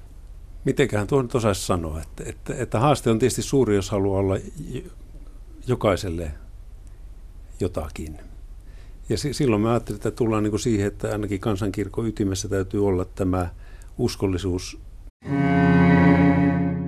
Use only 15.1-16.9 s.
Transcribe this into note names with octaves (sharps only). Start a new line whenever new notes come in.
F2 C#3